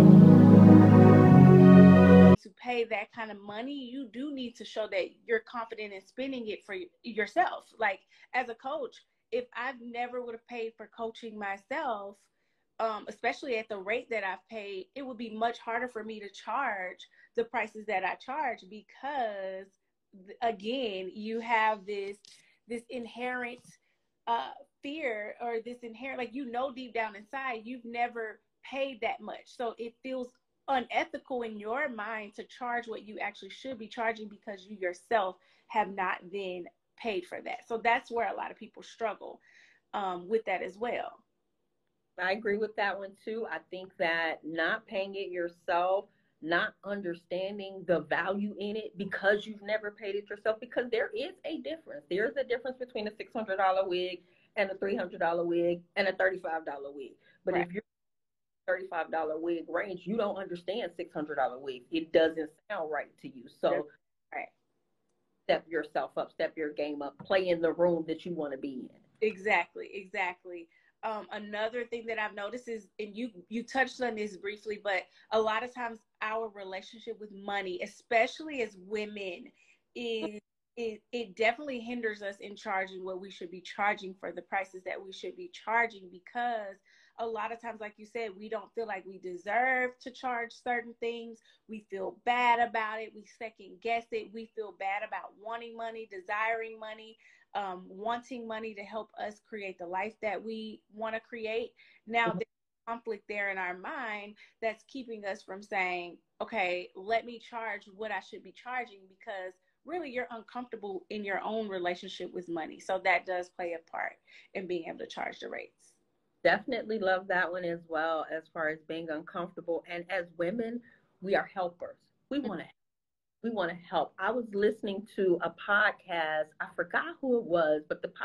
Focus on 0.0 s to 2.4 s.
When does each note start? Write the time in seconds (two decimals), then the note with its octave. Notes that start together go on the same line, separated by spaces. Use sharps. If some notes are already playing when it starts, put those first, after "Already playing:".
Already playing: G#2 D#3 F#3 G#3
0.11 B3
0.47 D#4
0.83 F#4
1.18 F#2 C#3 F#3
1.55 D#5
1.91 B4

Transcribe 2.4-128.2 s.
to pay that kind of money, you do need to show that you're confident in spending it for yourself. Like as a coach, if I've never would have paid for coaching myself, um, especially at the rate that I've paid, it would be much harder for me to charge the prices that I charge because, again, you have this this inherent uh, fear or this inherent like you know deep down inside you've never paid that much. So it feels unethical in your mind to charge what you actually should be charging because you yourself have not then paid for that. So that's where a lot of people struggle um, with that as well. I agree with that one too. I think that not paying it yourself not understanding the value in it because you've never paid it yourself because there is a difference. There's a difference between a $600 wig and a $300 wig and a $35 wig. But right. if you're $35 wig range, you don't understand $600 wigs. It doesn't sound right to you. So right. step yourself up, step your game up, play in the room that you want to be in. Exactly, exactly um, another thing that I've noticed is, and you you touched on this briefly, but a lot of times our relationship with money, especially as women, is it, it definitely hinders us in charging what we should be charging for the prices that we should be charging because a lot of times like you said we don't feel like we deserve to charge certain things we feel bad about it we second guess it we feel bad about wanting money desiring money um, wanting money to help us create the life that we want to create. Now, mm-hmm. there's conflict there in our mind that's keeping us from saying, okay, let me charge what I should be charging because really you're uncomfortable in your own relationship with money. So that does play a part in being able to charge the rates. Definitely love that one as well, as far as being uncomfortable. And as women, we are helpers. We want to we want to help. I was listening to a podcast. I forgot who it was, but the